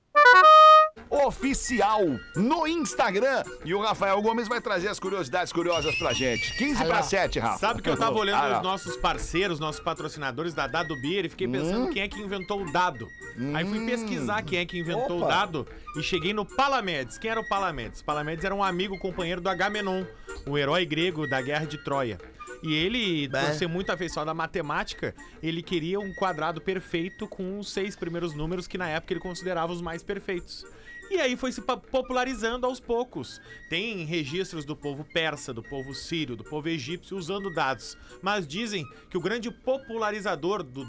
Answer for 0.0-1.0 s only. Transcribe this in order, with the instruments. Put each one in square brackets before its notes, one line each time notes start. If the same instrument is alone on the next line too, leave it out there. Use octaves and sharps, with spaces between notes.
[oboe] D5
B4
F#4
D#5